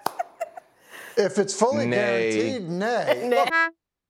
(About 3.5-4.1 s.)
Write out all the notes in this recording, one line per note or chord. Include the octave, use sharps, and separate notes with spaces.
E4